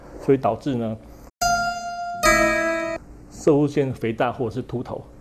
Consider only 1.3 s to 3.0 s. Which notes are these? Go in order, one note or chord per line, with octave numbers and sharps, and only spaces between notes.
F5
E4 D#5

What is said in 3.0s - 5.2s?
射物腺肥大或者是秃头。